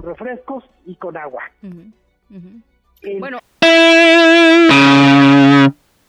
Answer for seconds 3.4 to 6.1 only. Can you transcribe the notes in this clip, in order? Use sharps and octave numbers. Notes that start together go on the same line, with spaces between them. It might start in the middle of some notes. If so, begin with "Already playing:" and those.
E4
C#3